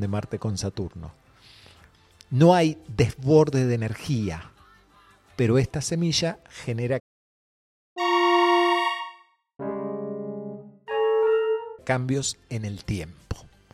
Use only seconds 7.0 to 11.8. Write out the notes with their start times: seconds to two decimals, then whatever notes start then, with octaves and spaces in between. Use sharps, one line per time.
7.98 F4 A#5 C#6
9.59 C#3 G3 G#3
10.88 A4 C#5 G#5 A#5
11.23 A#4 A5 A#5